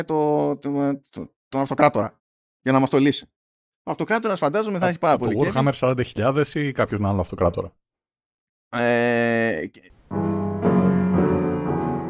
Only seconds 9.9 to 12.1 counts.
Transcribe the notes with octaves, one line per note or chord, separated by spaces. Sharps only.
G2 E3 G#3
F#2 C#3 F3 A#3
F2 D3 F#3
E2 C#3 F#3